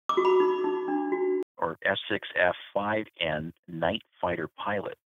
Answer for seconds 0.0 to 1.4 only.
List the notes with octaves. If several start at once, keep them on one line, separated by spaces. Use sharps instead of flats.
D6
F#4
B5
D#4
D#4
D4
F#4